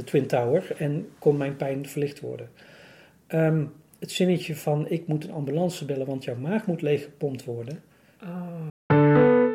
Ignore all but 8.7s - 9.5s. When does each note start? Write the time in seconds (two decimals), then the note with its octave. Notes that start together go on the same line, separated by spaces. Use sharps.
8.90 D3 A4
9.15 B3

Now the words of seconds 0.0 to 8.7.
Twin Tower en kon mijn pijn verlicht worden. Um, het zinnetje van ik moet een ambulance bellen, want jouw maag moet leeggepompt worden, oh.